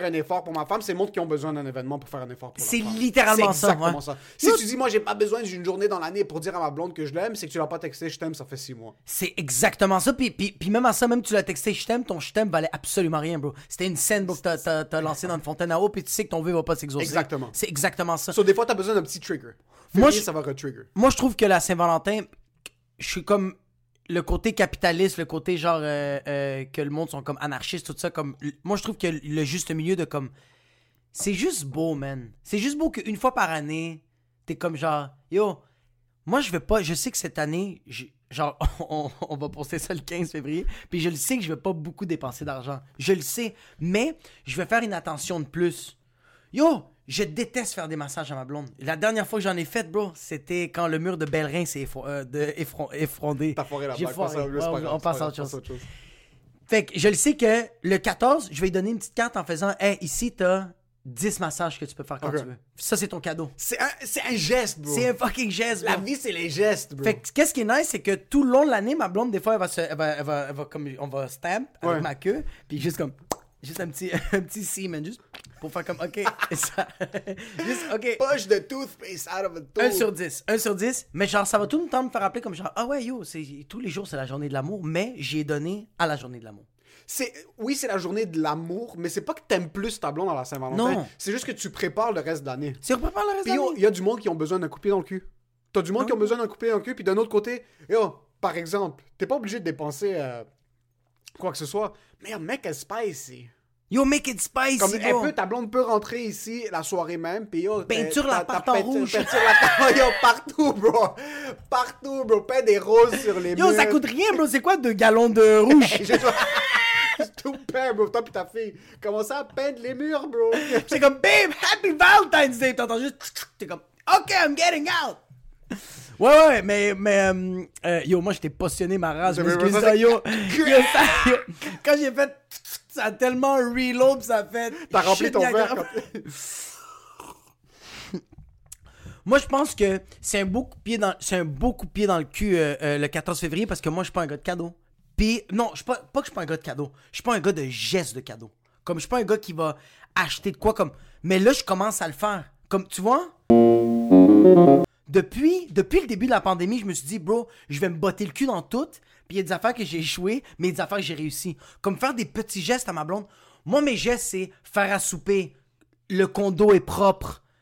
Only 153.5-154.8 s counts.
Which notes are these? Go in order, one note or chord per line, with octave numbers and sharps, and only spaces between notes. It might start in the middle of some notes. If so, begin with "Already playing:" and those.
Already playing: A#2
F#2
G#2
F#3
F3
C#3